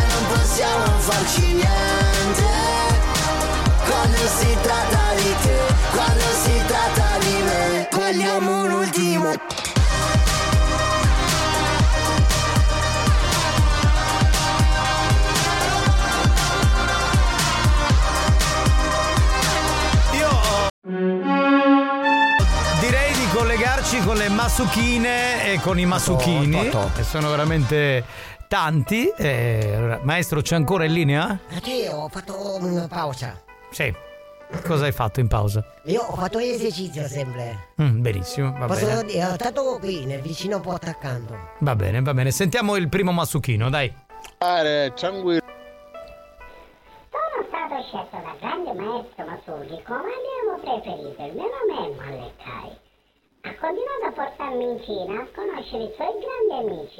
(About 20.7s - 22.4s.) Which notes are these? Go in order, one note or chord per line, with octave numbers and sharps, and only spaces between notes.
F#3
C#4
A5